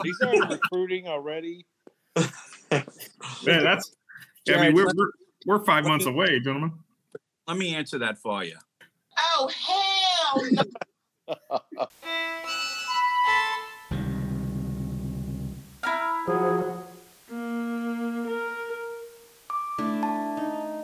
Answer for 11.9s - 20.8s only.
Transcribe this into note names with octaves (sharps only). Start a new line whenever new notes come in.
E4
E6 F#6
B5
A4 C6
C#2 C3 D#3 G3
E4 A#5 F6
F3 F#3 G#4
A#3
A#4
D6
A3 D4 E4
A5
D#4